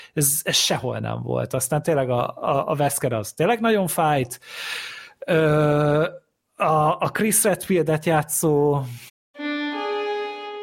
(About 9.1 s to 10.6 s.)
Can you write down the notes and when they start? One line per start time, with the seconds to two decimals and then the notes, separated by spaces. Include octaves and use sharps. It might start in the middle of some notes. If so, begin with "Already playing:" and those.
9.36 D4
9.75 G#4